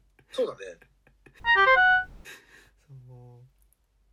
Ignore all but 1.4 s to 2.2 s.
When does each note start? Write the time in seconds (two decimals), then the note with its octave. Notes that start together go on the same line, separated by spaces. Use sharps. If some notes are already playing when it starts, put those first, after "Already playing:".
1.46 A#5
1.56 G4
1.66 C5
1.76 F#5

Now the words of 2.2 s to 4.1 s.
そう